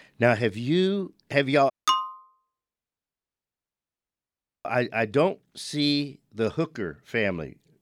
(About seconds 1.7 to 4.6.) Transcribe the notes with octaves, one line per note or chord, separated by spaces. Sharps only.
C6 D#6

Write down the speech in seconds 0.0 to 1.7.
Now, have you have y'all?